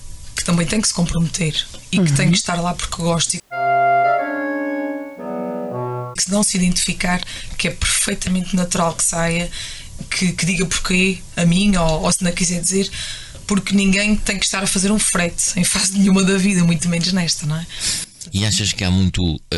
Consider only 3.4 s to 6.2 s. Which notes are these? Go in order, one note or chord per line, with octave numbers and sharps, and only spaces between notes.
C3 F5
D#4 G#4 D5 E5 F5
G#3 C#4 D4 C#5
E2 F#3 G3 B3
B2